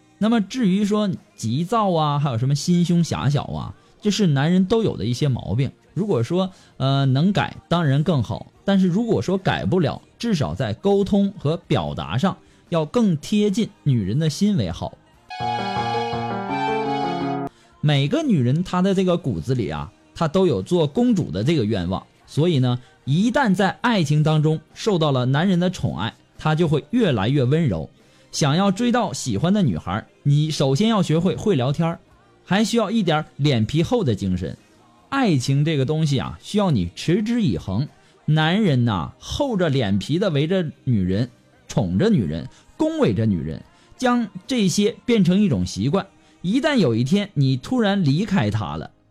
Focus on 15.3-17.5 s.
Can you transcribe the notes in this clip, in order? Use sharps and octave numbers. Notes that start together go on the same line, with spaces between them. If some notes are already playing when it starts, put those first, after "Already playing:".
Already playing: F#5 G#5
A#2
G3
A#2
A#3
A#2
G3
C#3 G5 A5
A3
C#3 F#5 G#5
F3
C#3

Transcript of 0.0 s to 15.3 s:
那么至于说急躁啊，还有什么心胸狭小啊？这是男人都有的一些毛病。如果说呃能改，当然更好。但是如果说改不了，至少在沟通和表达上要更贴近女人的心为好。